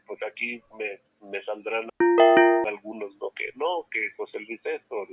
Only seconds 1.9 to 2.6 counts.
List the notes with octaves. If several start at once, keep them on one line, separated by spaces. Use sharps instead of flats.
F4
A#4 E5 G5
F4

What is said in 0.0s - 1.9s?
pues aquí me, me saldrán